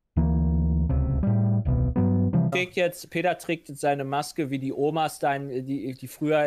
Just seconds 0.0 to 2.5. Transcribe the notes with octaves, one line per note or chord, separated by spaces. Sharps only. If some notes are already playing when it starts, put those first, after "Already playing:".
D2 E3 A#3
D1 C#2 C3
A2 G3
D#1 C2 B2
G2 F#3 B3
C3 E3 F3 G3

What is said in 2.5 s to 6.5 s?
trägt jetzt, Peter trägt jetzt seine Maske wie die Omas, da in, die, die früher